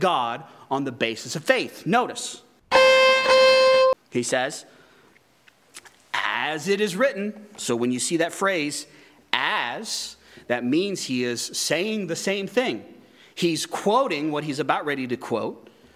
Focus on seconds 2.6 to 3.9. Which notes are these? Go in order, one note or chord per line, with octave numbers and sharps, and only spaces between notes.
C5
C5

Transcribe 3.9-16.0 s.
He says, as it is written. So when you see that phrase, as, that means he is saying the same thing. He's quoting what he's about ready to quote